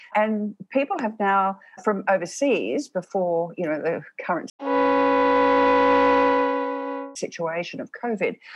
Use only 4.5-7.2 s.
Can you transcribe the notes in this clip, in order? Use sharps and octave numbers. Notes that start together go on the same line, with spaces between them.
C#4 B4